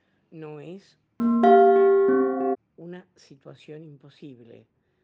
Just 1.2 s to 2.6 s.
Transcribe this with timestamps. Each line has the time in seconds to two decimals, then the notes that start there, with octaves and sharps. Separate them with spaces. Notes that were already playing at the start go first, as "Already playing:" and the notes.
Already playing: A#3
1.43 G4 F5
1.76 G4
2.08 C4
2.40 G4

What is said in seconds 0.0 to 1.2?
no es